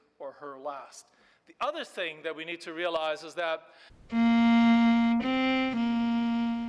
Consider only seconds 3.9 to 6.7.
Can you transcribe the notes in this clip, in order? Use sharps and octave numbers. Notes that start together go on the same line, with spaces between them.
A#3
C4
A#3